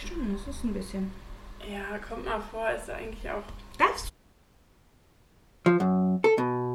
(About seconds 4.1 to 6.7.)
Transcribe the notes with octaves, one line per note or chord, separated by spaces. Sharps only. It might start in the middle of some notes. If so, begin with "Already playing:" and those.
F3
F#2
A4
B2